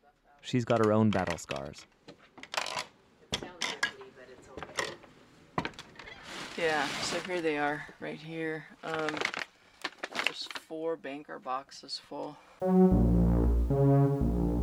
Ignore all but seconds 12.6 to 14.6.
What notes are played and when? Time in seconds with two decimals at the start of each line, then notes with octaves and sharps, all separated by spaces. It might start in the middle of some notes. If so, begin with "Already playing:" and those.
12.62 F#3
12.91 A#1
13.70 C#3
14.21 A#1